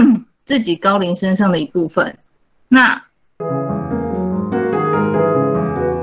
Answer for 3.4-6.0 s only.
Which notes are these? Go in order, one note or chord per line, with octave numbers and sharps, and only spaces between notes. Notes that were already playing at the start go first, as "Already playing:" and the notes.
Already playing: E3 G#4
C#3
E2
A#3
F#3
G#2
A#3 F#4
D#3 G#4
G#2 A#4
E3 G#4
C#3
E2
B3 F#4